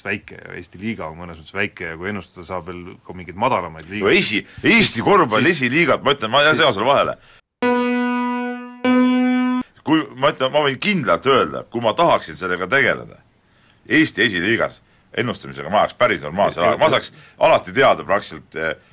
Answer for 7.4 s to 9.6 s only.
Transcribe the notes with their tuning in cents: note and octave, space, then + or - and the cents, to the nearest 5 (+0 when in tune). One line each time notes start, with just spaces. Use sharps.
B3 -15
B3 +30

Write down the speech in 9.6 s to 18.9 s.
kui ma ütlen, ma võin kindlalt öelda, kui ma tahaksin sellega tegeleda, Eesti esiliigas ennustamisega ma ajaks päris normaalse aja, ma saaks alati teada praktiliselt, eh,